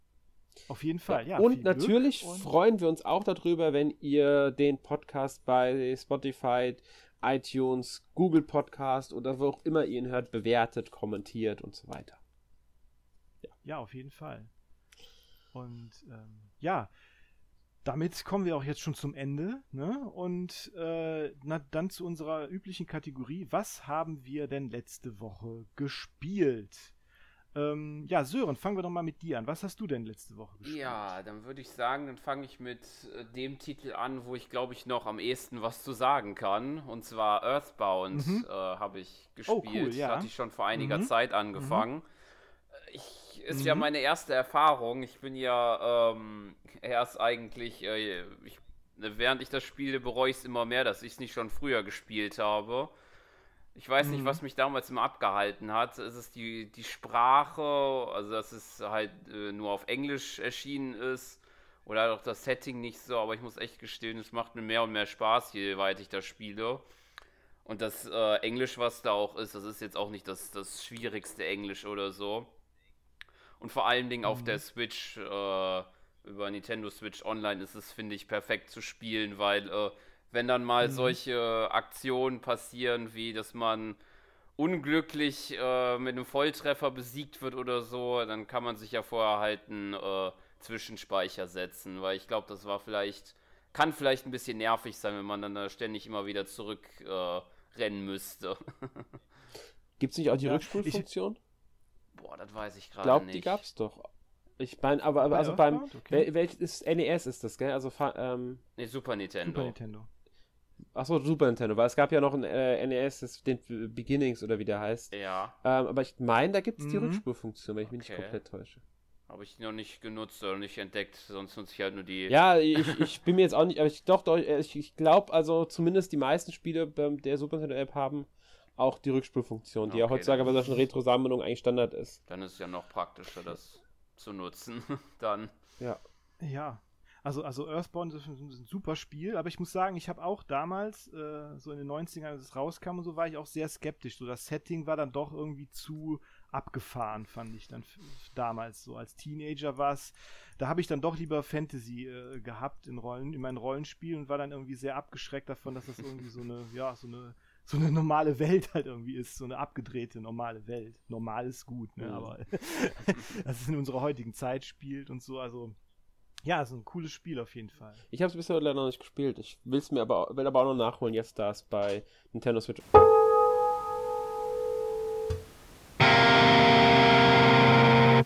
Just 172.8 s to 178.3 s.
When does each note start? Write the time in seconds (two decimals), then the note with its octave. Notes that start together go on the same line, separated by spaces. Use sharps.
172.94 A4 B4 G#5 D#6
176.01 C3 A#3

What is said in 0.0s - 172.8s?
Auf jeden Fall, ja. ja und natürlich und freuen wir uns auch darüber, wenn ihr den Podcast bei Spotify, iTunes, Google Podcast oder wo auch immer ihr ihn hört, bewertet, kommentiert und so weiter. Ja, ja auf jeden Fall. Und ähm, ja, damit kommen wir auch jetzt schon zum Ende. Ne? Und äh, na, dann zu unserer üblichen Kategorie. Was haben wir denn letzte Woche gespielt? Ähm, ja, Sören, fangen wir doch mal mit dir an. Was hast du denn letzte Woche gespielt? Ja, dann würde ich sagen, dann fange ich mit äh, dem Titel an, wo ich glaube ich noch am ehesten was zu sagen kann. Und zwar Earthbound mhm. äh, habe ich gespielt. Oh, cool, ja. Hatte ich schon vor einiger mhm. Zeit angefangen. Mhm. Ich, ist ja mhm. meine erste Erfahrung. Ich bin ja ähm, erst eigentlich, äh, ich, während ich das spiele, bereue ich es immer mehr, dass ich es nicht schon früher gespielt habe. Ich weiß nicht, was mhm. mich damals immer abgehalten hat. Es ist die, die Sprache, also dass es halt äh, nur auf Englisch erschienen ist. Oder auch das Setting nicht so, aber ich muss echt gestehen, es macht mir mehr und mehr Spaß, je weiter ich das spiele. Und das äh, Englisch, was da auch ist, das ist jetzt auch nicht das, das schwierigste Englisch oder so. Und vor allen Dingen mhm. auf der Switch, äh, über Nintendo Switch Online ist es, finde ich, perfekt zu spielen, weil äh, wenn dann mal mhm. solche Aktionen passieren, wie dass man unglücklich äh, mit einem Volltreffer besiegt wird oder so, dann kann man sich ja vorher halt einen äh, Zwischenspeicher setzen, weil ich glaube, das war vielleicht, kann vielleicht ein bisschen nervig sein, wenn man dann da ständig immer wieder zurück äh, müsste. Gibt es nicht auch die ja, Rückspulfunktion? Boah, das weiß ich gerade nicht. Ich glaube, die gab's doch. Ich meine, aber, aber also beim, okay. welches NES ist das, gell? Also, ähm, nee, Super Nintendo. Super Nintendo. Achso, Super Nintendo, weil es gab ja noch ein äh, NES, das, den Beginnings oder wie der heißt. Ja. Ähm, aber ich meine, da gibt es die mhm. Rückspurfunktion, wenn ich okay. mich nicht komplett täusche. Habe ich noch nicht genutzt oder nicht entdeckt, sonst nutze ich halt nur die. Ja, ich, ich bin mir jetzt auch nicht, aber ich doch, doch ich, ich glaube, also zumindest die meisten Spiele der Super Nintendo App haben auch die Rückspulfunktion, die okay, ja heutzutage bei solchen Retro-Sammlungen eigentlich Standard ist. Dann ist es ja noch praktischer, das zu nutzen. dann. Ja. Ja, also, also Earthbound ist ein, super Spiel, aber ich muss sagen, ich habe auch damals, äh, so in den 90ern, als es rauskam und so, war ich auch sehr skeptisch. So, das Setting war dann doch irgendwie zu abgefahren, fand ich dann damals so. Als Teenager war es, da habe ich dann doch lieber Fantasy äh, gehabt in Rollen, in meinen Rollenspielen und war dann irgendwie sehr abgeschreckt davon, dass das irgendwie so eine, ja, so eine so eine normale Welt halt irgendwie ist, so eine abgedrehte normale Welt. Normal ist gut, ne? Mhm. Aber dass es in unserer heutigen Zeit spielt und so, also ja, ist ein cooles Spiel auf jeden Fall. Ich habe es bisher leider noch nicht gespielt. Ich will's mir aber, will aber auch noch nachholen, jetzt da es bei Nintendo Switch